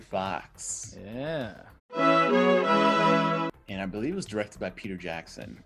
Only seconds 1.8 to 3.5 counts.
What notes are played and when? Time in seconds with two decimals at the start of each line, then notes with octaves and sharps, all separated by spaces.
1.96 E3 C#4 B4 E5
2.30 F#3 B3 G#4 C#5
2.64 E3 G#3 C#4 B4 E5
2.98 E3 C#4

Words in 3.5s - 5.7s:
and I believe it was directed by Peter Jackson.